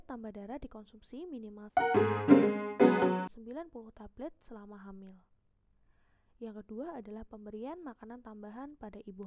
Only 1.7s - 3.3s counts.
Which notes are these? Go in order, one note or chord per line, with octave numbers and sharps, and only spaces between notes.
A#4 F#5
G#2 A3 G#4
D3 G3 G#3 A#3 C4 C#4
G#3
F#3 G#3 B3 G#4 B4
F#3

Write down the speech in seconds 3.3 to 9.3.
90 tablet selama hamil. Yang kedua adalah pemberian makanan tambahan pada ibu